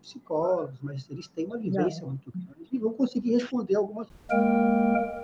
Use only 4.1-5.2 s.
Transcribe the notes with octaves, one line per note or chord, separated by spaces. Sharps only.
G#3 A#3 A#4 G5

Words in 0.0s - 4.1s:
psicólogos, mas eles têm uma vivência não. muito grande e vão conseguir responder algumas